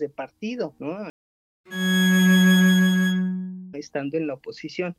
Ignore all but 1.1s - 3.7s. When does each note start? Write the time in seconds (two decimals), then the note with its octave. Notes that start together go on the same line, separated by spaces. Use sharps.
1.73 F#3 G#6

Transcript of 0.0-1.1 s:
de partido, ¿no?